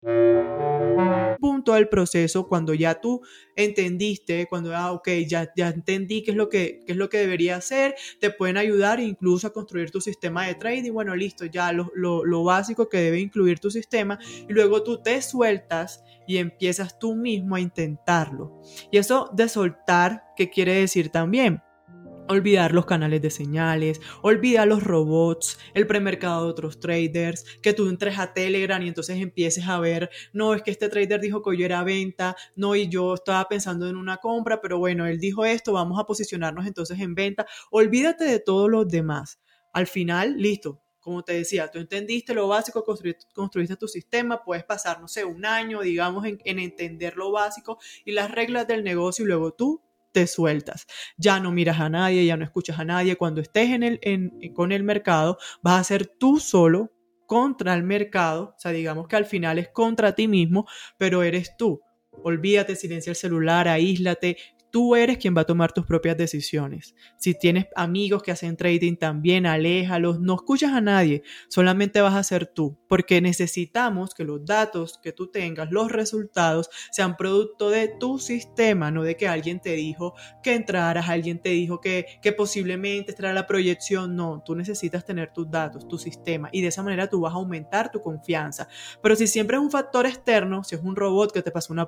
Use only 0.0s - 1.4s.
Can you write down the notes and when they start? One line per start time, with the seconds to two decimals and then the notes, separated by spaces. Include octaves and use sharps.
0.05 A#2
0.33 E2
0.55 D3
0.78 A#2
0.97 F#3
1.08 A2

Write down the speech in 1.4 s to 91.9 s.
punto del proceso, cuando ya tú entendiste, cuando, ah, ok, ya, ya entendí qué es, lo que, qué es lo que debería hacer, te pueden ayudar incluso a construir tu sistema de trading, bueno, listo, ya lo, lo, lo básico que debe incluir tu sistema y luego tú te sueltas y empiezas tú mismo a intentarlo. Y eso de soltar, ¿qué quiere decir también? Olvidar los canales de señales, olvidar los robots, el premercado de otros traders, que tú entres a Telegram y entonces empieces a ver, no, es que este trader dijo que hoy era venta, no, y yo estaba pensando en una compra, pero bueno, él dijo esto, vamos a posicionarnos entonces en venta. Olvídate de todos los demás. Al final, listo. Como te decía, tú entendiste lo básico, construiste, tu sistema, puedes pasar, no sé, un año, digamos, en entender lo básico y las reglas del negocio y luego tú te sueltas. Ya no miras a nadie, ya no escuchas a nadie. Cuando estés en el, con el mercado, vas a ser tú solo contra el mercado. O sea, digamos que al final es contra ti mismo, pero eres tú. Olvídate, silencia el celular, aíslate, tú eres quien va a tomar tus propias decisiones. Si tienes amigos que hacen trading también, aléjalos, no escuchas a nadie, solamente vas a ser tú, porque necesitamos que los datos que tú tengas, los resultados, sean producto de tu sistema, no de que alguien te dijo que entraras, alguien te dijo que, que posiblemente estará la proyección, no, tú necesitas tener tus datos, tu sistema, y de esa manera tú vas a aumentar tu confianza. Pero si siempre es un factor externo, si es un robot que te pasó una